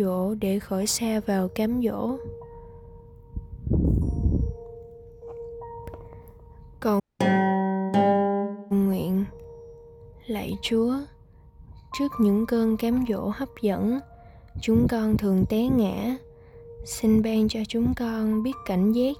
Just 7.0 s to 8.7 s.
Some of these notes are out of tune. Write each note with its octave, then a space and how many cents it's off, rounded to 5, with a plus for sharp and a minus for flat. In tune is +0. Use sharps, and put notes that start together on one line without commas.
G3 -40
G3 +35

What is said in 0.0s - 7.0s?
dỗ để khỏi xa vào cám dỗ. Cầu